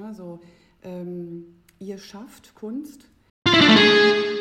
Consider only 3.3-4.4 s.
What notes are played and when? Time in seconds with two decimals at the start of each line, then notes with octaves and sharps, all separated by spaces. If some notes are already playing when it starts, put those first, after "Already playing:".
3.46 F4
3.54 E4
3.61 D4
3.69 A3
3.76 G#4